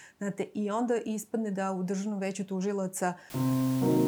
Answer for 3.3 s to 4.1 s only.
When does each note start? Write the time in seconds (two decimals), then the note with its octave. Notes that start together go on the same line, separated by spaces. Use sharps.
3.34 C3
3.81 D#3 F#3 A#3 D#4